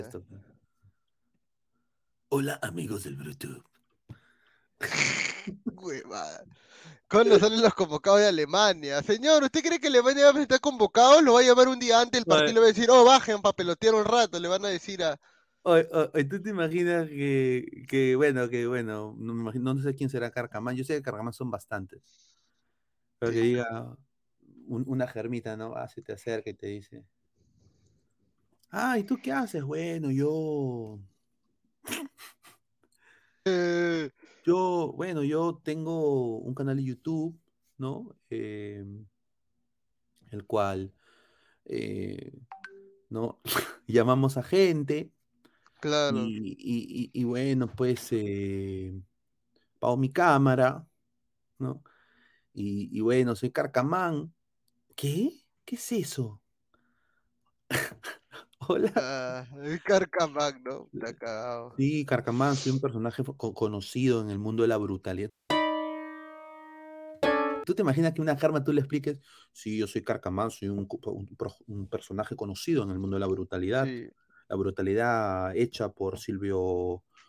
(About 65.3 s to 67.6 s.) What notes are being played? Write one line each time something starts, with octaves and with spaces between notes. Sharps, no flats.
D#4 D5 B5
C#4 D4 A4 D5 G#5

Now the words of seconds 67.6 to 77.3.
¿Tú te imaginas que una Karma tú le expliques? Sí, yo soy Carcamán, soy un, personaje conocido en el mundo de la brutalidad. Sí. La brutalidad hecha por Silvio,